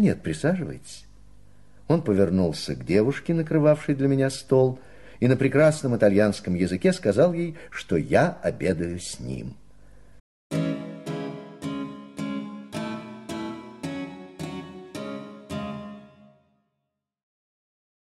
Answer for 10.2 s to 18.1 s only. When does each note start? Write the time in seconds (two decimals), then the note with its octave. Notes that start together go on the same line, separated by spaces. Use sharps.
10.51 C#3 E3 G#3 C#4 E4
11.06 C#3 E3 G#3 C#4 E4
11.62 C#3 G#3 C#4
12.17 C#3 G#3 C#4
12.73 B2 A3 E4
13.29 B2 A3 E4
13.83 F#3 C#4 F#4
14.39 F#3 C#4 F#4
14.95 C#3 G#3 C#4
15.50 C#3 G#3 C#4